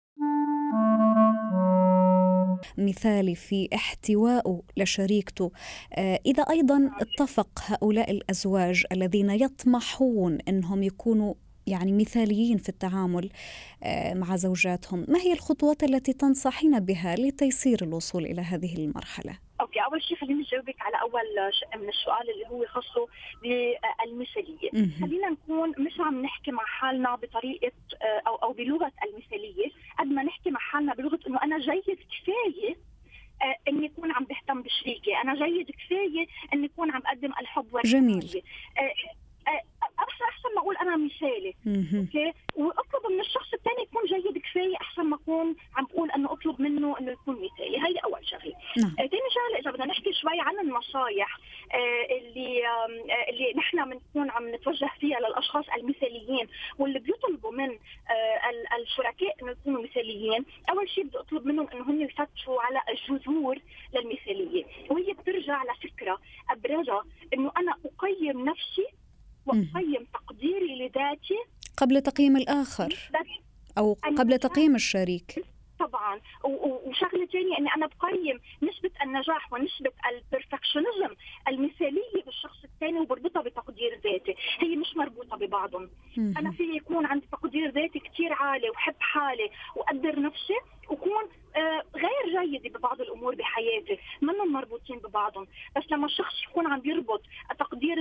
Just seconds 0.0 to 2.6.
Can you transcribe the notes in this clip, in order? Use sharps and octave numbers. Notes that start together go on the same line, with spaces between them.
D4
D4
A3
A3
A3
F#3
F#3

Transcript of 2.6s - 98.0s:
مثالي في احتوائه لشريكته. إذا أيضا اتفق هؤلاء الأزواج الذين يطمحون إنهم يكونوا يعني مثاليين في التعامل آه، مع زوجاتهم. ما هي الخطوات التي تنصحين بها لتيسير الوصول إلى هذه المرحلة؟ أوكي أول شيء خليني أجاوبك على أول شق من السؤال اللي هو خاصه بالمثالية. خلينا نكون مش عم نحكي مع حالنا بطريقة آه، أو أو بلغة المثالية. قد ما نحكي مع حالنا بلغة إنه أنا جيد كفاية آه إني أكون عم بهتم بشريكي، أنا جيد كفاية إني أكون عم أقدم الحب جميل. آه احسن أحسن ما أقول أنا مثالي. أوكي؟ وأطلب من الشخص الثاني يكون جيد كفاية أحسن ما أكون عم بقول إنه أطلب منه إنه يكون مثالي. هي أول شغلة. نعم. ثاني شغلة إذا بدنا نحكي شوي عن النصائح آه اللي آه اللي نحن بنكون عم نتوجه فيها للأشخاص المثاليين واللي بيطلبوا من آه الشركاء إنه يكونوا مثاليين. أول شيء بدي أطلب منهم إنه هم يفتشوا على الجذور للمثاليه وهي بترجع لفكرة أبرزها إنه أنا أقيم نفسي واقيم تقديري لذاتي قبل تقييم الآخر. أو قبل تقييم الشريك. طبعا. وشغلة ثانية إني أنا بقيم نسبة النجاح ونسبة البرفكشنزم المثالية بالشخص الثاني وبربطها بتقدير ذاتي. هي مش مربوطة ببعضهم. أنا في يكون عندي تقدير ذاتي كثير عالي وحب حالي وقدر نفسي وكون غير جيدة ببعض الأمور بحياتي. منهم مربوطين ببعضهم. بس لما الشخص يكون عم يربط تقدير